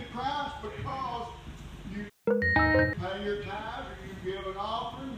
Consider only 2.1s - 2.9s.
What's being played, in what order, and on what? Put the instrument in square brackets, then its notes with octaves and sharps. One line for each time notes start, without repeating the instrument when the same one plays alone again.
[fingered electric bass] G#3 [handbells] A#4 B4
[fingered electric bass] F2 [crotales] A#6
[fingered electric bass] D#2 G#2 [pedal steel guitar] D#4 [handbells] G#5 E6
[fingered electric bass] F2 G#2 B2 [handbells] C5 G6